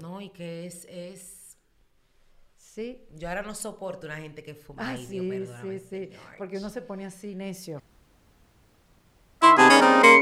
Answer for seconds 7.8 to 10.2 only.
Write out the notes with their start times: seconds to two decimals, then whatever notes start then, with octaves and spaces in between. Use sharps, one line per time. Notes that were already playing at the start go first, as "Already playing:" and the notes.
9.42 D#3 E4 E5 C6 C#6
9.58 C3 B3 G#4 D#5 A5
9.70 C#3 G3 A#3 C#4 A6
9.82 C4 D#4
10.03 A#3 C6 C#7